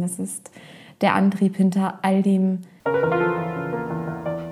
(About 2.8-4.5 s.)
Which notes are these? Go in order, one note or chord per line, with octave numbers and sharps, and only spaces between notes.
C#3 A#4
B4
E2 A#4
F4
F3 A4
E2
C#3
A#3
E2
E2
E2 D5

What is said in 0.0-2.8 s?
Das ist der Antrieb hinter all dem,